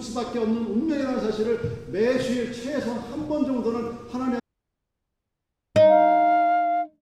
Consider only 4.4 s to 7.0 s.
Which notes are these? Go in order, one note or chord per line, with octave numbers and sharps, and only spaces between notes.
D#4
F5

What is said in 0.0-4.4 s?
수밖에 없는 운명이라는 사실을 매주일 최소한 한번 정도는 하나님